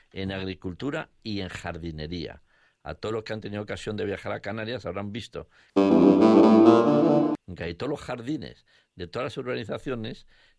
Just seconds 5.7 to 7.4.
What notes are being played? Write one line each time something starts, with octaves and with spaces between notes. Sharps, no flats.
G2
E2
F2
G2
A2
G2
A2
A#2
D3
E3
D3